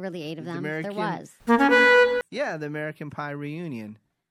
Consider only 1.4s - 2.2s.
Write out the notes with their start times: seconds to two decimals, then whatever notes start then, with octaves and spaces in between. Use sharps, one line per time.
1.48 A#3
1.59 C#4
1.70 B4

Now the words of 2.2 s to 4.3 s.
Yeah, the American Pie reunion,